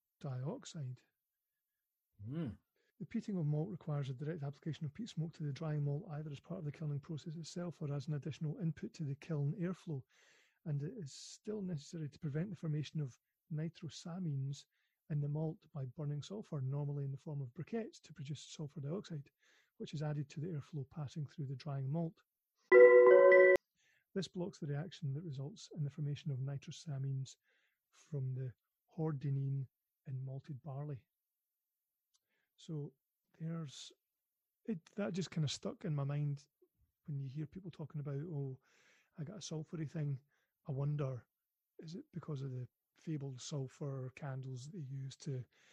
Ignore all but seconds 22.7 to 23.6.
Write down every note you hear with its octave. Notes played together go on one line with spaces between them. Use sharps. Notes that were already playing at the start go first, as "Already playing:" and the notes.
F#4 B4 B6
F#4 C#5
B6